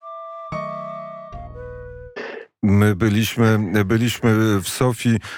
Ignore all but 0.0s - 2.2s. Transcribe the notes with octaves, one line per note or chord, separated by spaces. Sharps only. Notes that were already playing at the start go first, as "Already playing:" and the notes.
E5 D6
D#3 F#3 A3 D#5 E5 C#6 C#7
D#1 A#1 F5
B4